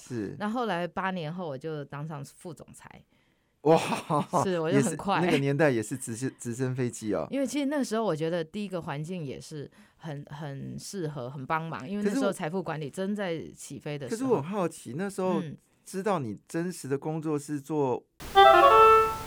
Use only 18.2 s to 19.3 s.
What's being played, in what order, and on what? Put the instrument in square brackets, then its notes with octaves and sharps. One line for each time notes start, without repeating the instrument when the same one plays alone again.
[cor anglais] G4
E5
F4
C#5
A4